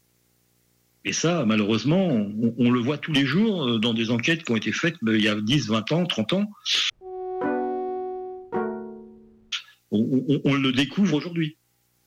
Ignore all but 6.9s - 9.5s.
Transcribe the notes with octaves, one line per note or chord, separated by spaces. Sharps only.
F#4
B3 D4 B4
A3 F#4 A#4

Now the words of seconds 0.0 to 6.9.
Et ça, malheureusement, on, le voit tous les jours euh, dans des enquêtes qui ont été faites ben, il y a 10, 20 ans, 30 ans.